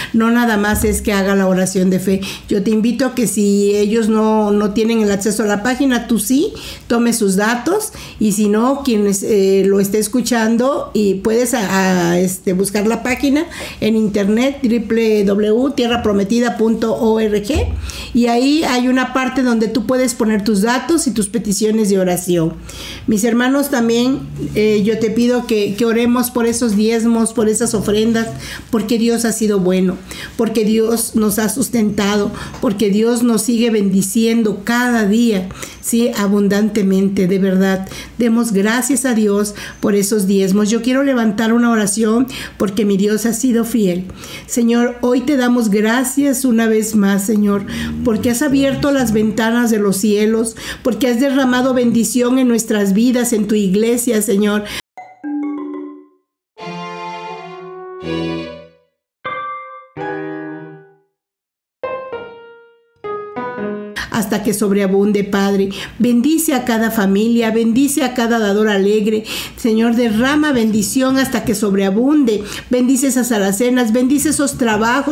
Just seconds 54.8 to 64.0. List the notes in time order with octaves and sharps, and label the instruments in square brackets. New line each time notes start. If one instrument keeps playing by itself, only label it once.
[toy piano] F#5
D4
G4
F#4
F#4
[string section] F3 F4 [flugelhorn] A4
[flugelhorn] F#4
[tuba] E2 [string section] B4 C#5 D5
[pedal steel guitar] C5 D6
[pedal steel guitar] D#3 [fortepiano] G4 B4 G#5
[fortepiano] C5
A#4
G#4
B3
G#3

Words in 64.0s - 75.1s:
hasta que sobreabunde, Padre. Bendice a cada familia, bendice a cada dador alegre. Señor, derrama bendición hasta que sobreabunde. Bendice esas alacenas, bendice esos trabajos,